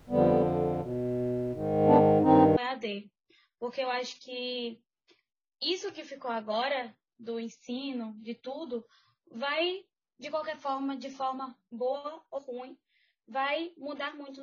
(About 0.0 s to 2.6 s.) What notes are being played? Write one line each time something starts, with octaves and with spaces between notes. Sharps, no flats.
F2 D3 F3 G3 B3
B2
G#2 D#3
B3 D4
G2 D#3 C4 D#4